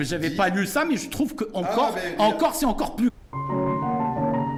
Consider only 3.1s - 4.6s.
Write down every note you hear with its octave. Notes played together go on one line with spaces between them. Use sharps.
C#3 C6
F#3 A3 C#4 A#5
D#3 C6
A#3 F#5
C#4
C3 A5
D#3 A#3 C#4 A5
C#3 A#5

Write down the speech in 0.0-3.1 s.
Mais j'avais pas lu ça, mais je trouve que ah, encore, encore, c'est encore plus